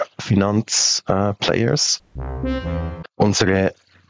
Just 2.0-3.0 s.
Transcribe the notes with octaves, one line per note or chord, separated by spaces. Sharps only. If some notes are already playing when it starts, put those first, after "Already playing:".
C2
C4
E2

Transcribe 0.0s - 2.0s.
Finanzplayers.